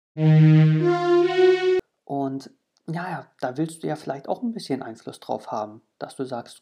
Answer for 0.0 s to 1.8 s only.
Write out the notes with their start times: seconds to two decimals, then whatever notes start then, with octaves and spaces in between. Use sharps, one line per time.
0.15 D#3
0.78 F4
1.20 F#4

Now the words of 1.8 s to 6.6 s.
und ja, da willst du ja vielleicht auch ein bisschen Einfluss drauf haben, dass du sagst,